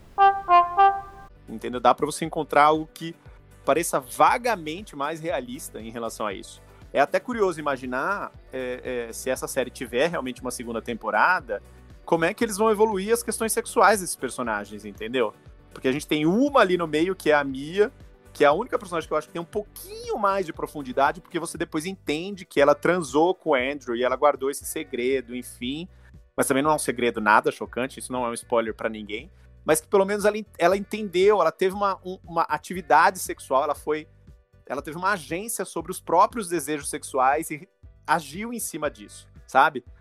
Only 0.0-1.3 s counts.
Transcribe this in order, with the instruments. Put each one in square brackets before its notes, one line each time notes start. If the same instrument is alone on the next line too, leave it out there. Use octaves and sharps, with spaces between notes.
[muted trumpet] G4
F4
G4